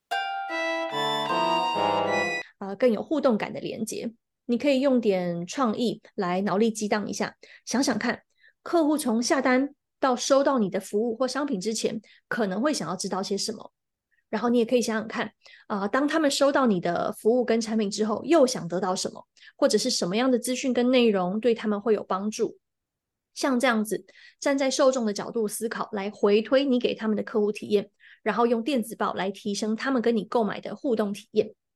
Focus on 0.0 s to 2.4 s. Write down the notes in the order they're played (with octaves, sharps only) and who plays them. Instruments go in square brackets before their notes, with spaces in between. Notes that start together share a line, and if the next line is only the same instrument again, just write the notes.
[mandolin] F5 G5
[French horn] E4 [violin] E5
[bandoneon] D3 B5 [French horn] A3 [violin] A6
[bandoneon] F3 B3 [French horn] E4 [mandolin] C5 [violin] A#5
[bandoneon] G#2 E3 G3 [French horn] G#3
[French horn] F4 [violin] B6 D#7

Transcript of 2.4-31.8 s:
呃更有互动感的连接。你可以用点创意来脑力激荡一下，想想看，客户从下单到收到你的服务或商品之前，可能会想要知道些什么。然后你也可以想想看，啊、当他们收到你的服务跟产品之后，又想得到什么，或者是什么样的资讯跟内容对他们会有帮助？像这样子，站在受众的角度思考，来回推你给他们的客户体验，然后用电子报来提升他们跟你购买的互动体验。